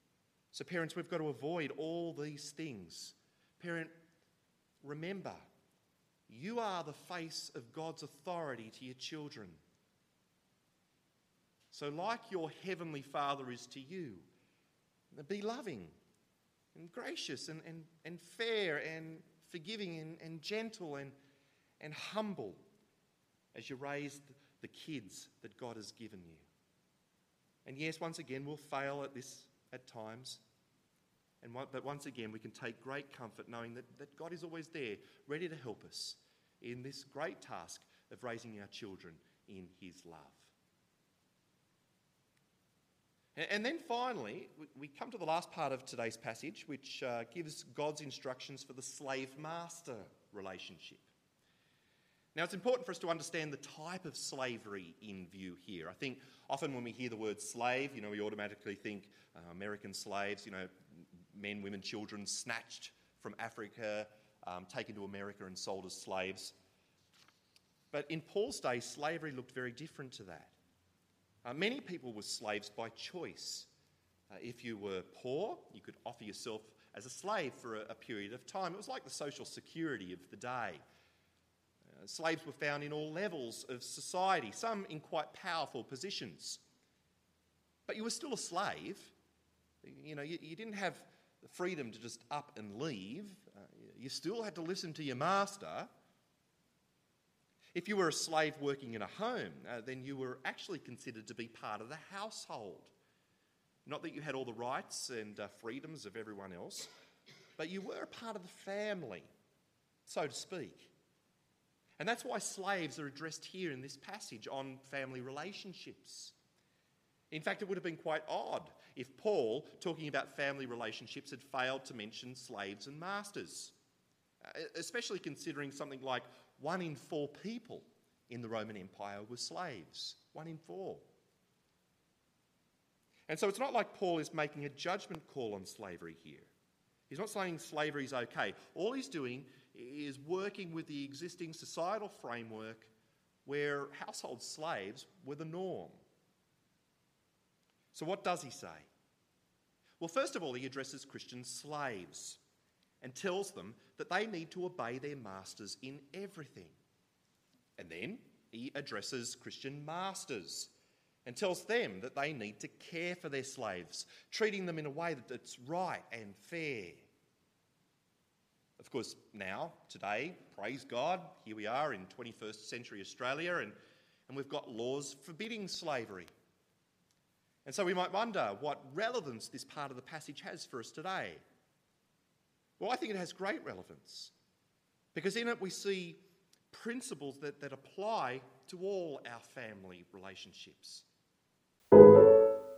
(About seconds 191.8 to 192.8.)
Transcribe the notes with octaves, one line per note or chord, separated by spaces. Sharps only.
G#1 G#4 B4
A4 C#5